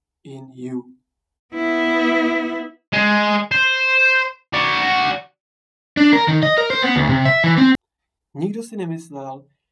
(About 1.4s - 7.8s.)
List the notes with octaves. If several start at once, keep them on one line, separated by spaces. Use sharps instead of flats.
B3 E4
G#3
C5
F#4 D5
D4
A#4
D#3
D#5
A#4
C5
B3
D2
C3
E5
E3
C4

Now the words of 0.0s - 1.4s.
in you.